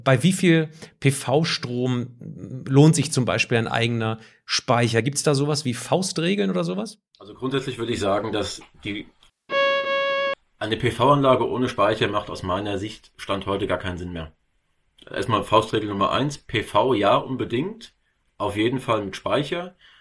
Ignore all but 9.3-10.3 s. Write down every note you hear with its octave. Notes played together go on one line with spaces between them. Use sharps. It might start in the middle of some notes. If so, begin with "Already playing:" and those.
C#5
C#5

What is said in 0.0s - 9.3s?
Bei wie viel PV-Strom lohnt sich zum Beispiel ein eigener Speicher? Gibt es da sowas wie Faustregeln oder sowas? Also grundsätzlich würde ich sagen, dass die,